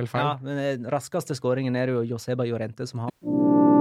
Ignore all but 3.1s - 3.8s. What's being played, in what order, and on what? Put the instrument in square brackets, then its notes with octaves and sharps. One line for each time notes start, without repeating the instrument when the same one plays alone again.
[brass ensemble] C2 A#2 F3 D4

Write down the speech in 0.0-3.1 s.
helt feil. Ja, men den raskeste skåringen er det jo Joseba Jorente som har